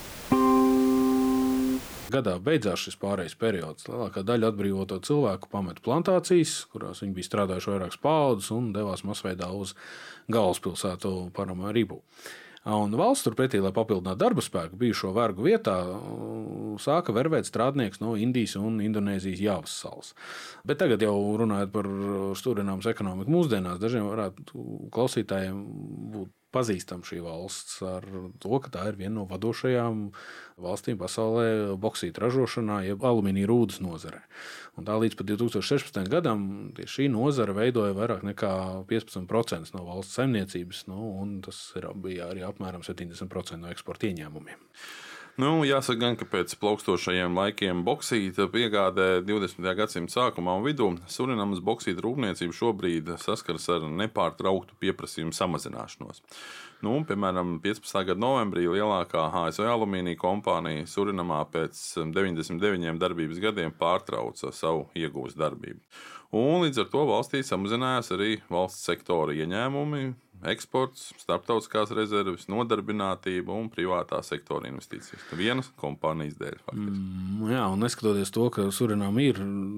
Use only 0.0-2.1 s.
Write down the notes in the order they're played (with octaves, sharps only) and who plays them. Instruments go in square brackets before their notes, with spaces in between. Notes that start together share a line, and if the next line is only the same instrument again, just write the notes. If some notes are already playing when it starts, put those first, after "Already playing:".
[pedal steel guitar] C4 G4 C6